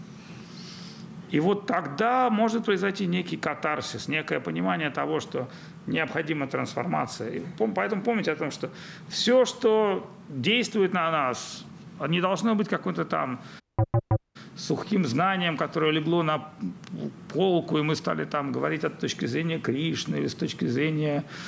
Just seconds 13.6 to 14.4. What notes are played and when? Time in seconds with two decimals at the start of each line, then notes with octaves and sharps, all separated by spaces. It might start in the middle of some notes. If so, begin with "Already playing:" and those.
13.79 A2
13.94 A#2
14.11 A2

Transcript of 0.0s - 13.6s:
И вот тогда может произойти некий катарсис, некое понимание того, что необходима трансформация. И поэтому помните о том, что все, что действует на нас, не должно быть каким-то там